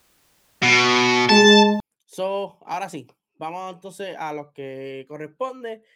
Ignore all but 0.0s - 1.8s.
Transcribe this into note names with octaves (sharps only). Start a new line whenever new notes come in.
B2
G#3 A5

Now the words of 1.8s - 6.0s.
So, ahora sí, vamos entonces a lo que corresponde.